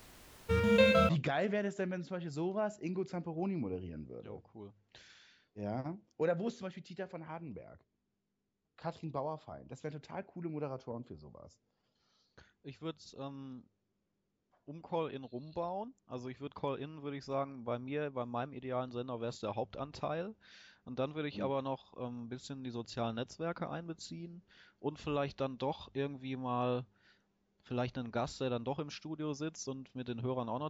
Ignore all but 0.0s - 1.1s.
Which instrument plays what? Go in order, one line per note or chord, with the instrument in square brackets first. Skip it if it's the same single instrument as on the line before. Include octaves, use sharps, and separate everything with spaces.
[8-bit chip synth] E2 A2 F#3 [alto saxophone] A#4
[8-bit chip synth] G#3 A3
[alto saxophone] C5
[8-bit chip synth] E2 D#3 G3 [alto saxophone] E5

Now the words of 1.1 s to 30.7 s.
Ja. Wie geil wäre das denn, wenn zum Beispiel sowas Ingo Zamperoni moderieren würde? Jo, cool. Ja. Oder wo ist zum Beispiel Tita von Hardenberg? Katrin Bauerfein. Das wären total coole Moderatoren für sowas. Ich würde es ähm, um Call-In rumbauen. Also ich würde Call-In, würde ich sagen, bei mir, bei meinem idealen Sender wäre es der Hauptanteil. Und dann würde ich Mhm. aber noch ähm, ein bisschen die sozialen Netzwerke einbeziehen und vielleicht dann doch irgendwie mal vielleicht einen Gast, der dann doch im Studio sitzt und mit den Hörern auch noch